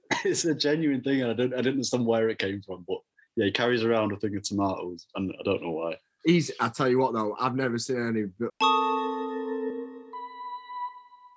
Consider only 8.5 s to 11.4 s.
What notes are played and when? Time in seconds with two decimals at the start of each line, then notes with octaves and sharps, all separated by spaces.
8.61 C4 A4 A#4 A5 C#6 D#6
10.13 B5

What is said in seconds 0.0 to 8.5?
it's a genuine thing, and I don't I didn't understand where it came from, but yeah, he carries around a thing of tomatoes, and I don't know why. He's. I tell you what though, I've never seen any